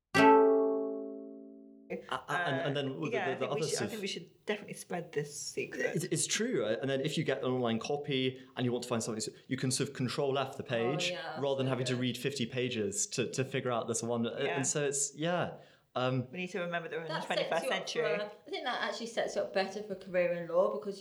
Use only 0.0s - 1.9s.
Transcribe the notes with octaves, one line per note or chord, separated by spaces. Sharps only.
A3 C#4 G4